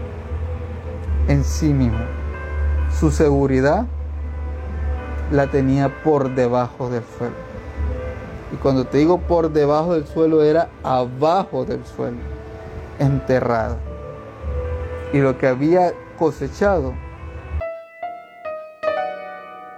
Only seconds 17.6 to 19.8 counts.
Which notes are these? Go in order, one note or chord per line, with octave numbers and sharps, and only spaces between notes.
E5
F5
D#5
D#5
D5
F#5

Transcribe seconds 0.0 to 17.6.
en sí mismo. Su seguridad la tenía por debajo del suelo. Y cuando te digo por debajo del suelo, era abajo del suelo, enterrada. Y lo que había cosechado